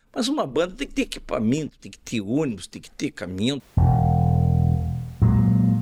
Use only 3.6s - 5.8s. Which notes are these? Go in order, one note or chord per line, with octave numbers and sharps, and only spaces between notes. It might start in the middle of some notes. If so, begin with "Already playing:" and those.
E1
A#2 F#3 G#3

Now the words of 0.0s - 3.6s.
Mas uma banda tem que ter equipamento, tem que ter ônibus, tem que ter caminhão.